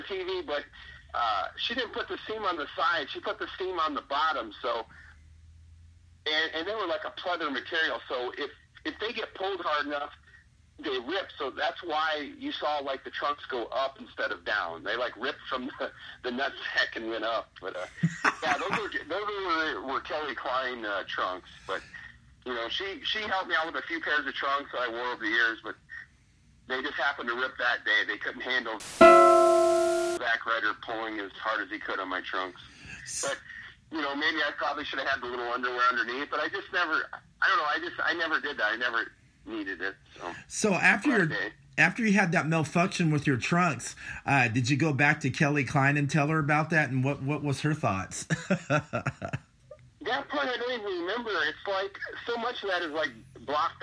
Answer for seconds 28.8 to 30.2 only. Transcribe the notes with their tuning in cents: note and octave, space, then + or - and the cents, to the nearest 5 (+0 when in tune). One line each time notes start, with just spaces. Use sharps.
F4 +0 E5 +10